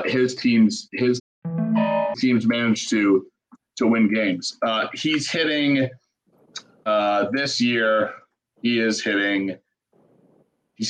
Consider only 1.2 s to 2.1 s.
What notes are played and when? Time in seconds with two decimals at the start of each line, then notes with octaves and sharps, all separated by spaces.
1.45 E3
1.58 A3
1.76 D5 D#5 G#5 A#5 B5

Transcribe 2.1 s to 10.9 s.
teams manage to to win games. Uh, he's hitting uh, this year. He is hitting. He's